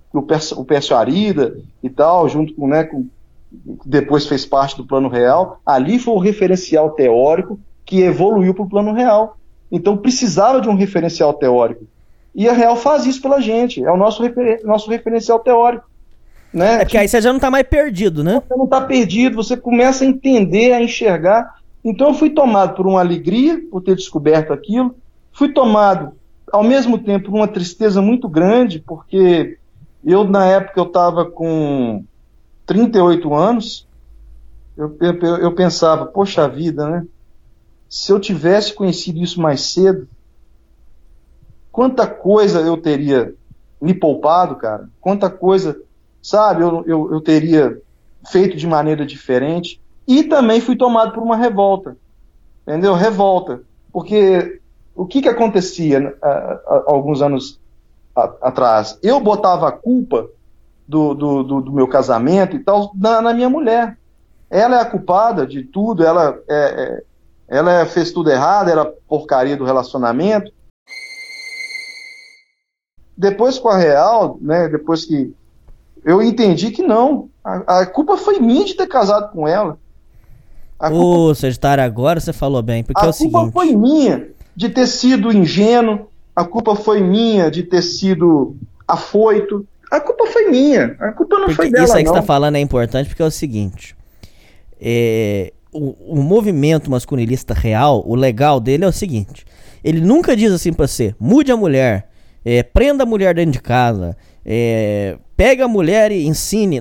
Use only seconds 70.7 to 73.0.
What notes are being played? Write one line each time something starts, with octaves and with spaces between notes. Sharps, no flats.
C7 C#7